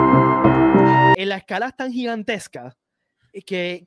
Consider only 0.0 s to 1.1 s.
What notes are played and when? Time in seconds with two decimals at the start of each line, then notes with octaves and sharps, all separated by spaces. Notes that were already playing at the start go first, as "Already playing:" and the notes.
Already playing: C2 C3 C6
0.13 C3
0.44 C2
0.74 G3 A#5